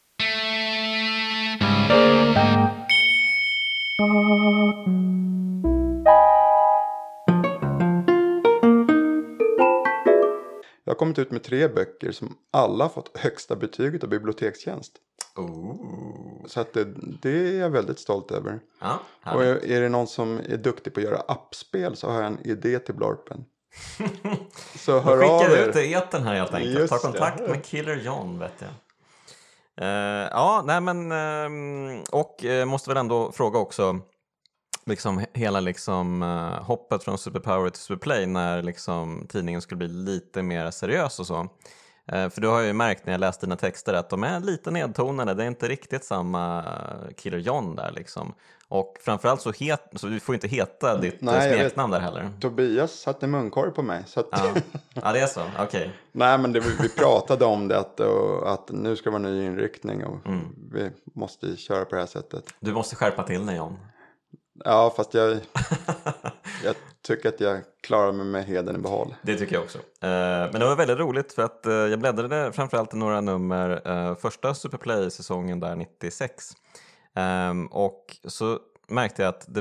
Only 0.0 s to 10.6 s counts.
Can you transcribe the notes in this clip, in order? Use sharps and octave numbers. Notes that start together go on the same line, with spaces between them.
A3
C#2 G#2 C#3 G3
D2 A#3 G#4 C5 D5
G#2 A#3 D#5 G5
C#7 G7
G#3
F#3
B1 E4
D#5 G5 G#5 B5
F3
C#5
C#2
F3
F4
A#4
A#3
D#4
A4 A#4
F4 C5 G5 A5 B5 E7
A5 C#6 G6 B6
F4 F#4 G#4 B4 D5 E5
D6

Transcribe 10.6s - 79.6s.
Jag har kommit ut med tre böcker som alla fått högsta betyget av bibliotekstjänst. Ooh. Så att det, det är jag väldigt stolt över. Ja, Och är det någon som är duktig på att göra appspel så har jag en idé till Blorpen. Så hör av er. ut i etern här helt enkelt. Just Ta kontakt det. med Killer John vet jag. Eh, ja, nej men ehm, och uh, måste väl ändå fråga också liksom hela liksom eh, hoppet från Superpower till Superplay när liksom tidningen skulle bli lite mer seriös och så. Eh, för du har ju märkt när jag läst dina texter att de är lite nedtonade, det är inte riktigt samma eh, Killer John där liksom. Och framförallt så, het, så du får inte heta ditt Nej, smeknamn där heller. Tobias satte munkorg på mig. Så att, Ja. ja, det är så, okej. Nej men det, vi pratade om det att, och, att nu ska det vara ny inriktning och Mm. vi måste köra på det här sättet. Du måste skärpa till dig John. Ja fast jag, jag tycker att jag klarar mig med heden i behåll. Det tycker jag också. Eh, men det var väldigt roligt för att eh, jag bläddrade framförallt i några nummer eh, första Superplay-säsongen där 96. Ehm, och så märkte jag att